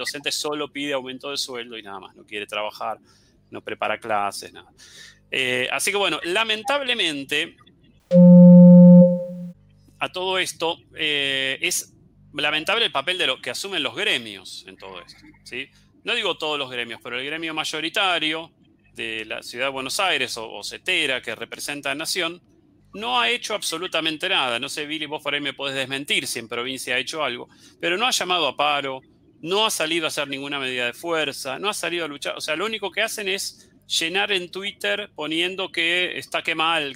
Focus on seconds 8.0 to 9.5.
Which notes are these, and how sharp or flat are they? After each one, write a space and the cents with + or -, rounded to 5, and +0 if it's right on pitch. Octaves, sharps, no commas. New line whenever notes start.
F3 +25